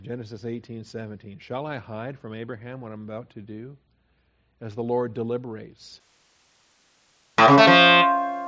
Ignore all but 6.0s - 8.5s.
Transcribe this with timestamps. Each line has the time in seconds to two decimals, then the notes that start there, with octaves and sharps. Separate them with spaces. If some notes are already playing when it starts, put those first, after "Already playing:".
7.38 A2
7.48 C#3
7.58 A3
7.67 F3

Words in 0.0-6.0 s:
Genesis 18, 17. Shall I hide from Abraham what I'm about to do? As the Lord deliberates.